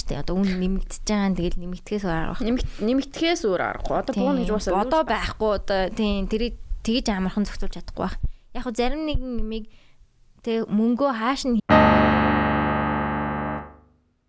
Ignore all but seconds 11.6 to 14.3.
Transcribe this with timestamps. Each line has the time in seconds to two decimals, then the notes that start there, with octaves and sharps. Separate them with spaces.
11.69 G1 D2 D#5 A5